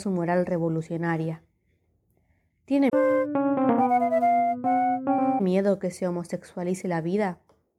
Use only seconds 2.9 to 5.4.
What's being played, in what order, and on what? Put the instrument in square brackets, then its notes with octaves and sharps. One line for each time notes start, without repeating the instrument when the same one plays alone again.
[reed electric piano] D4 [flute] C5
[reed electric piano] C#4
C4
A#3
[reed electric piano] B3 [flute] G5
[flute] F#5
F5
E5
F5
[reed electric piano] C4 [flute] F#5
[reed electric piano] C#4 [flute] G5
[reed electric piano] C4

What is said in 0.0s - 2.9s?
su moral revolucionaria. ¿Tiene